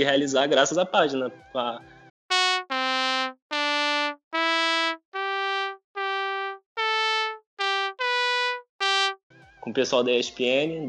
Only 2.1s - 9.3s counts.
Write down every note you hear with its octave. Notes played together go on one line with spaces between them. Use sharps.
F#4
C4
D4
E4
G4
G4
A4
G4
B4
G4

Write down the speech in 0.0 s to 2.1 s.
realizar graças à página, com, a,